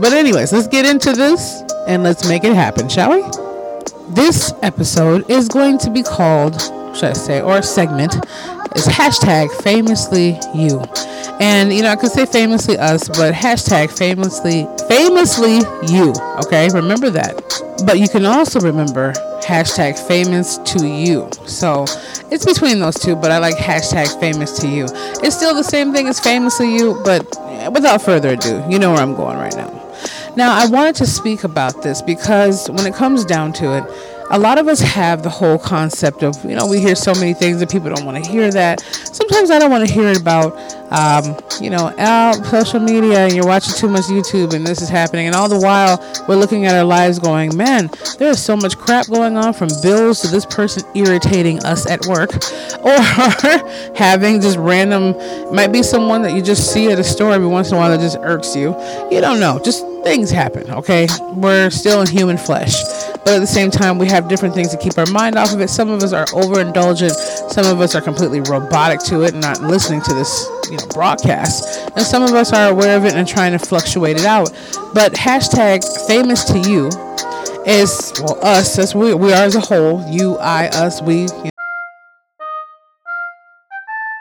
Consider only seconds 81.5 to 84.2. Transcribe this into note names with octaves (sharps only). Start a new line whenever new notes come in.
F5
D#5
F5
G5
A5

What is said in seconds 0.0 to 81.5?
But, anyways, let's get into this and let's make it happen, shall we? This episode is going to be called should I say, or segment is hashtag famously you. And you know, I could say famously us, but hashtag famously famously you. Okay, remember that. But you can also remember hashtag famous to you. So it's between those two, but I like hashtag famous to you. It's still the same thing as famous to you, but without further ado, you know where I'm going right now. Now, I wanted to speak about this because when it comes down to it, a lot of us have the whole concept of, you know, we hear so many things that people don't want to hear that. Sometimes I don't want to hear it about, um, you know, out social media and you're watching too much YouTube and this is happening. And all the while we're looking at our lives going, man, there is so much crap going on from bills to this person irritating us at work or having just random, might be someone that you just see at a store every once in a while that just irks you. You don't know. Just things happen, okay? We're still in human flesh. But at the same time, we have different things to keep our mind off of it. Some of us are overindulgent. Some of us are completely robotic to it and not listening to this, you know, broadcast. And some of us are aware of it and trying to fluctuate it out. But hashtag famous to you is, well, us, as we, we are as a whole, you, I, us, we, you